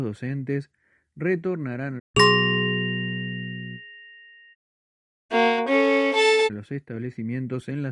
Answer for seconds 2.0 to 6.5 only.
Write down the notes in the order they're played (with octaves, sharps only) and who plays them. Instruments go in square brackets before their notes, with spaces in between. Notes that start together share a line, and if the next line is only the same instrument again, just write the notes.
[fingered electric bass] B2 F#3 [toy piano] G#4 C6 [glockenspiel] A#6 F7
[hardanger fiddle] A#3 F#4
C#4 A4
A4 A5